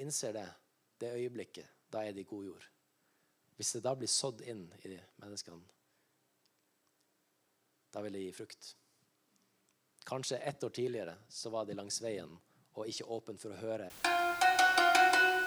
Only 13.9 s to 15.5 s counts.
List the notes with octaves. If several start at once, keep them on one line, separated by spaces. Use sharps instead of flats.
F4
F#4
F#4
F4
F#4
F#4